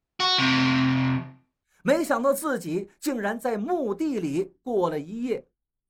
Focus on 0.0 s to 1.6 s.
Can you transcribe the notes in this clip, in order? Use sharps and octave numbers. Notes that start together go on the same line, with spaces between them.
F#4
F2 C3